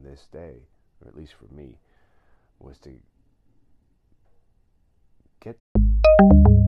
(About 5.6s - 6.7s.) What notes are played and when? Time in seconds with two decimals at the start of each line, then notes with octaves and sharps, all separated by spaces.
5.75 G#1
6.04 D#5
6.19 G3
6.31 D2
6.45 G#2